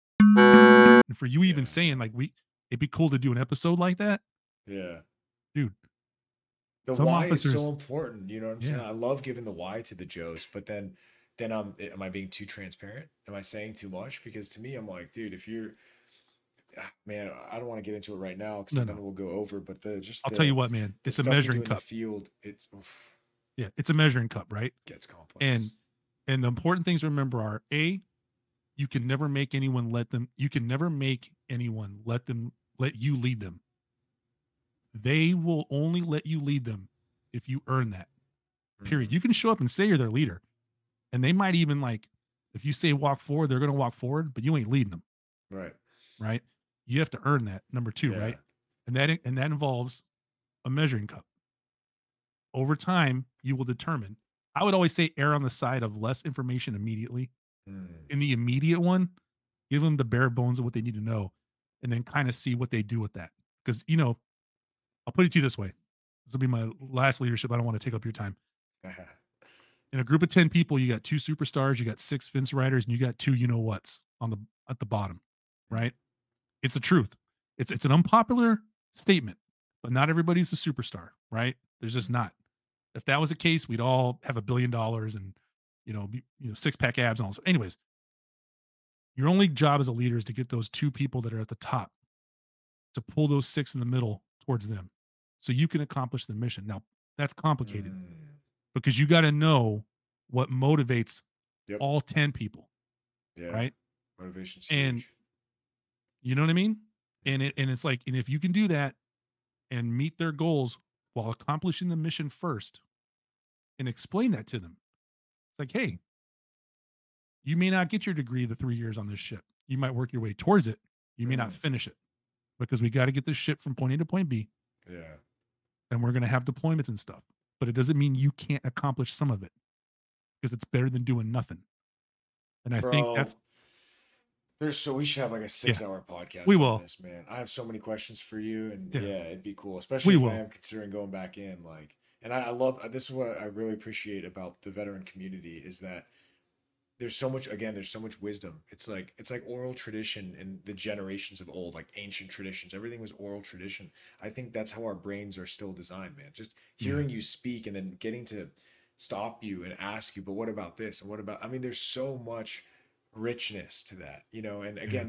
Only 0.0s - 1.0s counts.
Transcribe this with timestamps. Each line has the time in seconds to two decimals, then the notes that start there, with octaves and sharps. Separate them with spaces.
0.20 G#3
0.37 B2
0.54 A3
0.86 A#3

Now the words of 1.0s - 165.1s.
And for you even Yeah. saying like we it'd be cool to do an episode like that, Yeah. dude. The Some why is so important. You know what I'm saying? I love giving the why to the Joes, but then then I'm am I being too transparent? Am I saying too much? Because to me, I'm like, dude, if you're man, I don't want to get into it right now because No, then no. we'll go over. But the just I'll the, tell you what, man, it's a stuff you do measuring cup. field. It's oof, Yeah, it's a measuring cup, right? gets complex. And and the important things to remember are a you can never make anyone let them you can never make anyone let them let you lead them. They will only let you lead them if you earn that. Period. Mhm. You can show up and say you're their leader. And they might even like if you say walk forward, they're going to walk forward, but you ain't leading them, right. right? You have to earn that. Number 2, Yeah. right? And that and that involves a measuring cup. Over time, you will determine. I would always say err on the side of less information immediately Mm, in the immediate one, give them the bare bones of what they need to know, and then kind of see what they do with that. Because you know, I'll put it to you this way: this will be my last leadership. I don't want to take up your time. In a group of ten people, you got two superstars, you got six fence riders, and you got two you know what's on the at the bottom, right? It's the truth. It's it's an unpopular statement, but not everybody's a superstar, right? There's just not. If that was the case, we'd all have a billion dollars and you know, be, you know, six pack abs and all this. Anyways, your only job as a leader is to get those two people that are at the top to pull those six in the middle towards them so you can accomplish the mission. Now, that's complicated mm, because you got to know what motivates Yep. all 10 people, yeah. right? Motivation's And-. You know what I mean? And it and it's like and if you can do that and meet their goals while accomplishing the mission first and explain that to them. It's like, hey, you may not get your degree the 3 years on this ship. You might work your way towards it. You may not Mhm. finish it because we got to get this ship from point A to point B Yeah. and we're going to have deployments and stuff. But it doesn't mean you can't accomplish some of it because it's better than doing nothing. And I think that's There's so we should have like a six hour podcast. We on will. this, man. I have so many questions for you, and Yeah. yeah, it'd be cool, especially We if will. I am considering going back in. Like, and I, I love uh, this is what I really appreciate about the veteran community is that there's so much again there's so much wisdom it's like it's like oral tradition in the generations of old like ancient traditions everything was oral tradition i think that's how our brains are still designed man just hearing you speak and then getting to stop you and ask you but what about this and what about i mean there's so much richness to that you know and again mm-hmm.